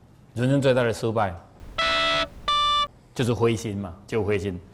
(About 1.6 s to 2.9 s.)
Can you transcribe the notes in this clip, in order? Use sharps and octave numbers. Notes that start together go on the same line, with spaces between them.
D4 E5
D5